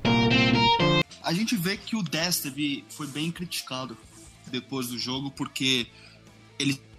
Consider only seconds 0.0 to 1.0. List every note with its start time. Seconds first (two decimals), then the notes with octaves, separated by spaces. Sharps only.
0.05 C2 A#2 A#3 A#4
0.31 C4
0.54 A#4
0.80 D3 F3 C5